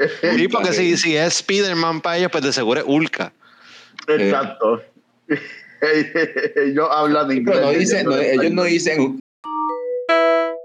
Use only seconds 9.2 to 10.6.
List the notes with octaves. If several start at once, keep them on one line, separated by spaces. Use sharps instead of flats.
D#4 A#5 D6
B4
E4 B4 E5